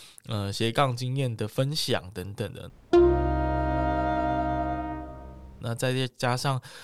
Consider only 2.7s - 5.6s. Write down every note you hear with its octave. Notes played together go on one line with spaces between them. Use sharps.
C2 D#4 F4 F5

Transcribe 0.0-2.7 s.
呃斜杠经验的分享等等的。